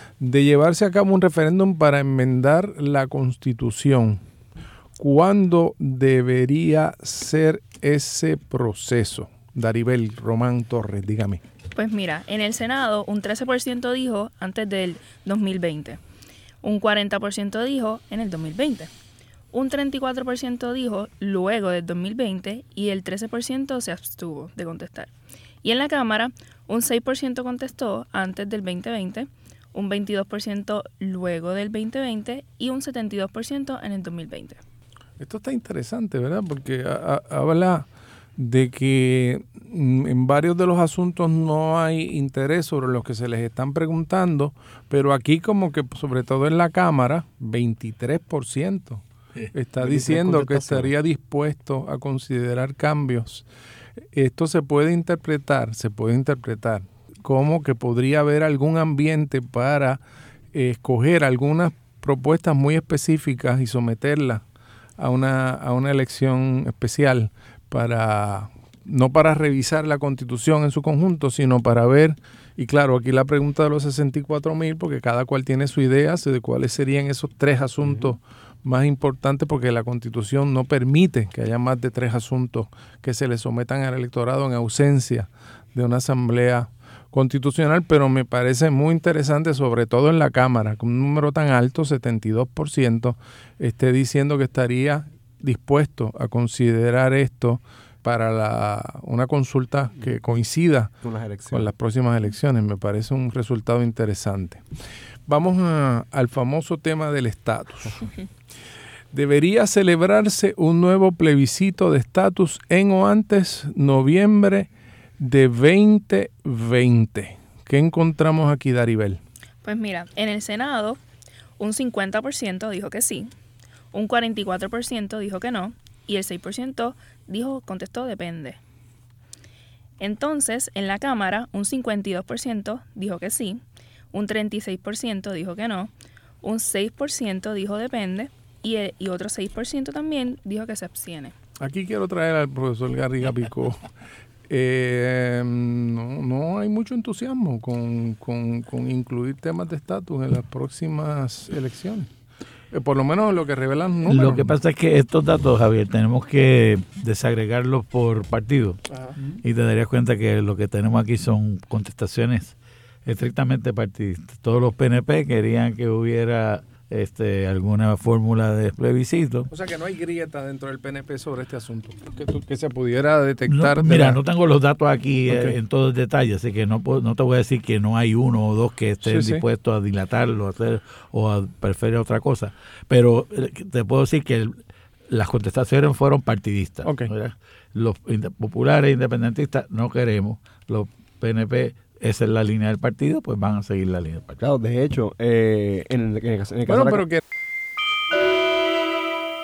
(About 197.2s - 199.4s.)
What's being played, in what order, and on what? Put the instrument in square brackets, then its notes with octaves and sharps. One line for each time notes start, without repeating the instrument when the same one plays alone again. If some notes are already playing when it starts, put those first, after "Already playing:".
[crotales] C7
D#6 D7 G7
[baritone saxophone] E4 [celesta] F#4 D5 F#6 [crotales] F7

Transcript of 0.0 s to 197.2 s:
De llevarse a cabo un referéndum para enmendar la constitución, ¿cuándo debería ser ese proceso? Daribel Román Torres, dígame. Pues mira, en el Senado un 13% dijo antes del 2020, un 40% dijo en el 2020, un 34% dijo luego del 2020 y el 13% se abstuvo de contestar. Y en la Cámara un 6% contestó antes del 2020, un 22% luego del 2020 y un 72% en el 2020. Esto está interesante, ¿verdad? Porque a- a- habla de que mm, en varios de los asuntos no hay interés sobre los que se les están preguntando, pero aquí como que sobre todo en la Cámara, 23% está 23 diciendo que estaría dispuesto a considerar cambios. Esto se puede interpretar, se puede interpretar como que podría haber algún ambiente para escoger algunas propuestas muy específicas y someterlas a una, a una elección especial para no para revisar la constitución en su conjunto, sino para ver, y claro, aquí la pregunta de los 64 mil, porque cada cual tiene su idea de cuáles serían esos tres asuntos más importantes, porque la constitución no permite que haya más de tres asuntos que se le sometan al electorado en ausencia de una asamblea constitucional, pero me parece muy interesante, sobre todo en la Cámara, con un número tan alto, 72%, esté diciendo que estaría dispuesto a considerar esto para la, una consulta que coincida Con las con las próximas elecciones. Me parece un resultado interesante. Vamos a- al famoso tema del estatus. Debería celebrarse un nuevo plebiscito de estatus en o antes noviembre de 2020. ¿Qué encontramos aquí, Daribel? Pues mira, en el Senado un 50% dijo que sí, un 44% dijo que no y el 6% dijo, contestó depende. Entonces, en la Cámara un 52% dijo que sí, un 36% dijo que no, un 6% dijo depende y, el- y otro 6% también dijo que se abstiene. Aquí quiero traer al profesor Garriga Picó. Eh, no, no hay mucho entusiasmo con, con- con incluir temas de estatus en las próximas elecciones. Eh, por lo menos lo que revelan números. Lo que pasa es que estos datos, Javier, tenemos que desagregarlos por partido. Ajá. Y te darías cuenta que lo que tenemos aquí son contestaciones estrictamente partidistas. Todos los PNP querían que hubiera este, alguna fórmula de plebiscito. O sea que no hay grieta dentro del PNP sobre este asunto. Que, se pudiera detectar. No, de mira, la- no tengo los datos aquí eh, en todo el detalle, así que no, no te voy a decir que no hay uno o dos que estén Sí, sí. dispuestos a dilatarlo a hacer, o a preferir otra cosa. Pero eh, te puedo decir que el- las contestaciones fueron partidistas. Los populares e independentistas no queremos, los PNP, esa es la línea del partido, pues van a seguir la línea del partido. Claro, de hecho, eh, en, el, en el caso, en el caso Bueno, de la- pero que